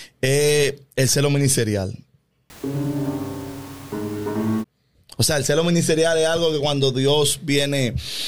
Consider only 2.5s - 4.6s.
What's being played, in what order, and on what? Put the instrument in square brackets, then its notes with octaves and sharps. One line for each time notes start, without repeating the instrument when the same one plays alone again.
[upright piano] C#3
D3
D3
C3
G2
G#2
G#2
A2